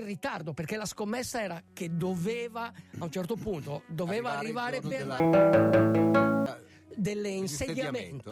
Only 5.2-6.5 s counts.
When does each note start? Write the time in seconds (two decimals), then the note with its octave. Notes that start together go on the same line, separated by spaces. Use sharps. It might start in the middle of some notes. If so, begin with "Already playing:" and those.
Already playing: E3
5.33 G3
5.53 A2
5.73 A2
5.95 E3
6.14 C#4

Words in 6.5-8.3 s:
la- dell'insediamento,